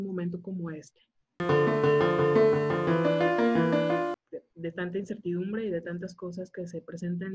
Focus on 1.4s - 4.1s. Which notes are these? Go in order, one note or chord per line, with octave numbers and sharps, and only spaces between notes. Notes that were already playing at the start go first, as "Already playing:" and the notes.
Already playing: F3
D3
A3
D3
F3
D3
A3
D3
F3
E3
D4
F4
A#3
E3
D4
F4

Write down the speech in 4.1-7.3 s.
de, tanta incertidumbre y de tantas cosas que se presentan